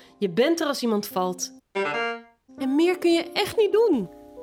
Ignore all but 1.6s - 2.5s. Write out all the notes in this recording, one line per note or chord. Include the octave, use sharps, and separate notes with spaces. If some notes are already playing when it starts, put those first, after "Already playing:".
G3
D3
A#3